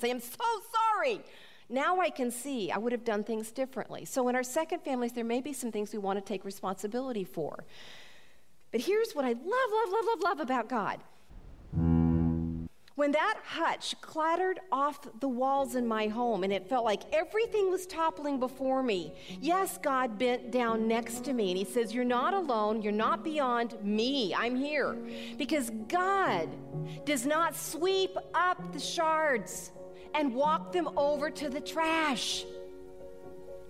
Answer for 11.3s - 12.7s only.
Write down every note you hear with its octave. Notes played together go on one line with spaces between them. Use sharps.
E2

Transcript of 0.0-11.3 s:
say, I'm so sorry. Now I can see I would have done things differently. So in our second families, there may be some things we want to take responsibility for. But here's what I love, love, love, love, love about God.